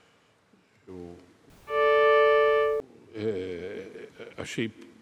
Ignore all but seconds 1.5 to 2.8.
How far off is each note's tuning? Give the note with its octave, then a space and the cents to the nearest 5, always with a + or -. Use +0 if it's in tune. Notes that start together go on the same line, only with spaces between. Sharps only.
A4 +0 D5 +0